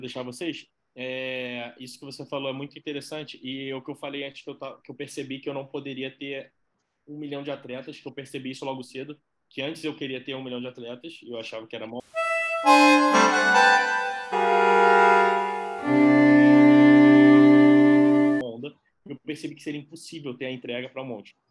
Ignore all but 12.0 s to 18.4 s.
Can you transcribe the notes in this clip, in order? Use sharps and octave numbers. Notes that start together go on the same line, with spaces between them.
E5
D4 C5 G#5
G3 A3 C4
F#5
B4 G5 A5
G3 F#4 G#4 A#4 F5
C3 D4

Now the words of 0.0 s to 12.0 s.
deixar vocês. É, isso que você falou é muito interessante. E é o que eu falei antes, que eu, que eu percebi que eu não poderia ter um milhão de atletas, que eu percebi isso logo cedo. Que antes eu queria ter um milhão de atletas, e eu achava que era uma